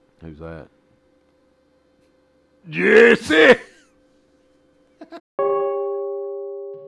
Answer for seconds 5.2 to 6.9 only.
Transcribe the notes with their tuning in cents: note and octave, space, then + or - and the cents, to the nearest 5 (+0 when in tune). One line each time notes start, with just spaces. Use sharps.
G4 +30 C#5 +0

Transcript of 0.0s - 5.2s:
Who's that? Jesse.